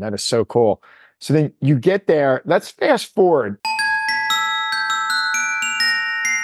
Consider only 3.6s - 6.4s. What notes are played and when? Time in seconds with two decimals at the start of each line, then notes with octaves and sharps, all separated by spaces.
3.65 A5
3.79 G#6
4.09 B6
4.30 E6
4.72 G6
4.90 E6
5.10 F#6
5.34 D7
5.62 F7
5.80 A#6
6.25 C7